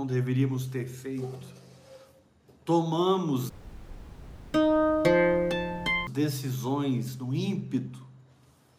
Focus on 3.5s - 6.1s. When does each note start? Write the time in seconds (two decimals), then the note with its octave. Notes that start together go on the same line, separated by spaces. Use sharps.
4.54 D#4
5.05 F3
5.51 A5
5.86 C6